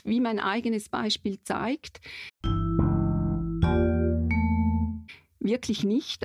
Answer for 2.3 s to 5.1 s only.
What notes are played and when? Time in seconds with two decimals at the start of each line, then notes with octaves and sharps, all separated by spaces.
2.44 G1 E3 E4
2.78 C#2 G2
3.62 E2 A#3 F4 G4 D5
4.31 G#3 A3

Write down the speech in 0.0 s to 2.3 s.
Wie mein eigenes Beispiel zeigt,